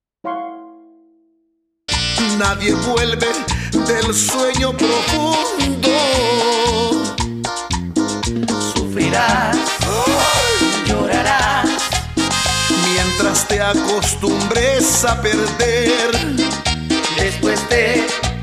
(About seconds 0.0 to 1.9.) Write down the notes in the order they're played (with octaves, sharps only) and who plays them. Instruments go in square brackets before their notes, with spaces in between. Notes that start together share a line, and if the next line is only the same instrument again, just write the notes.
[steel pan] E4 C#5 F5 F#5 C6 C#6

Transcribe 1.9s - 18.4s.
nadie vuelve del sueño profundo. Sufrirás, llorarás, Mientras te acostumbres a perder, después te